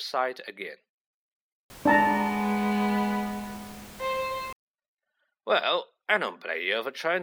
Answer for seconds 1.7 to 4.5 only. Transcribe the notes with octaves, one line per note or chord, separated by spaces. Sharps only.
G#3 B3 D4 A5 A#5
C5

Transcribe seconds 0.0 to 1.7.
sight again.